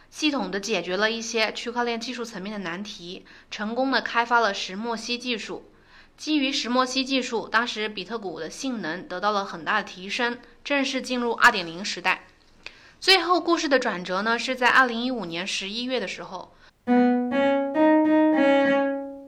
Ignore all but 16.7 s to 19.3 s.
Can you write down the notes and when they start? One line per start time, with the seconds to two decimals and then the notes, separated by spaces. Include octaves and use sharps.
16.87 B3
17.32 C#4
17.75 D#4
18.05 D#4
18.34 C#4